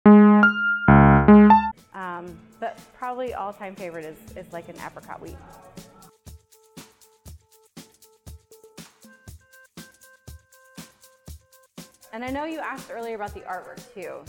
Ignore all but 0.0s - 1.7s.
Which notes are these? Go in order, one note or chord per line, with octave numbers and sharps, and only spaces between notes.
G#3
F6
C#2
G#3
A5